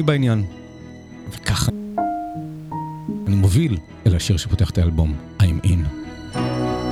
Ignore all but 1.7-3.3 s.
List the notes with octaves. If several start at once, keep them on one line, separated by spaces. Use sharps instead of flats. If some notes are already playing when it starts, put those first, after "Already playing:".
Already playing: G#3
D#4 F5
D#3
D#3 A#5
G#3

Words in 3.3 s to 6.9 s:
אני מוביל אל השיר שפותח את האלבום, I'm In.